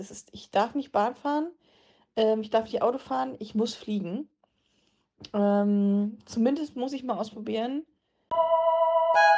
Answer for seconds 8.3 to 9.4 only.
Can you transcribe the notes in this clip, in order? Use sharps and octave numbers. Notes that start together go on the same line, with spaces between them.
E5 B5
E5 G#5 F#6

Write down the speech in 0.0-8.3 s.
Es ist, ich darf nicht Bahn fahren, ähm, ich darf nicht Auto fahren, ich muss fliegen. Ähm, zumindest muss ich mal ausprobieren,